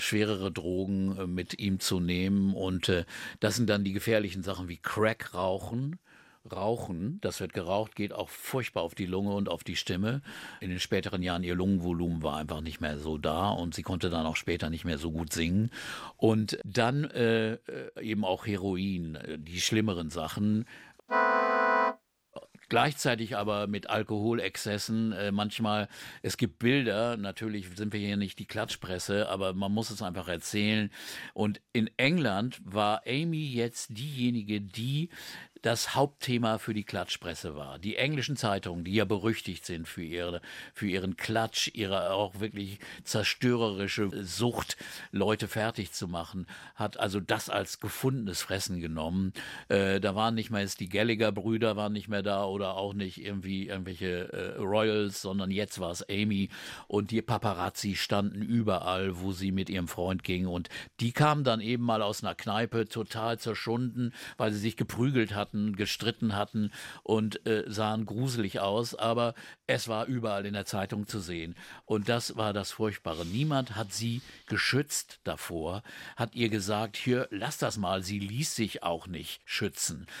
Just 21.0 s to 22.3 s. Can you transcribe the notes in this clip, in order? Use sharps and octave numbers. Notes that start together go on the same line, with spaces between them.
A3 B3 C4 B4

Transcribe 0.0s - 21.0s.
schwerere Drogen äh, mit ihm zu nehmen und äh, das sind dann die gefährlichen Sachen wie Crack rauchen. Rauchen, das wird geraucht, geht auch furchtbar auf die Lunge und auf die Stimme. In den späteren Jahren ihr Lungenvolumen war einfach nicht mehr so da und sie konnte dann auch später nicht mehr so gut singen. Und dann äh, eben auch Heroin, äh, die schlimmeren Sachen.